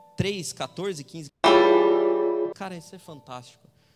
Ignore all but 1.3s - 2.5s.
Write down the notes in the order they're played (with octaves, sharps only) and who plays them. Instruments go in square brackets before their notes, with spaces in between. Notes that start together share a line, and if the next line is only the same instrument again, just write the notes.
[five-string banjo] E3 G3 A4 [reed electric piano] F4 G#4 C#5